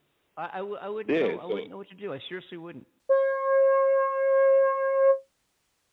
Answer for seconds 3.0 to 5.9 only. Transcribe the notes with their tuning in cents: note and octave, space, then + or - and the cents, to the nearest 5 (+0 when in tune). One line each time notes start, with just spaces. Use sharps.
C#5 -45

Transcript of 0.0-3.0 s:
I, I, w- I wouldn't Yeah, know, I wouldn't know what to do. I seriously wouldn't.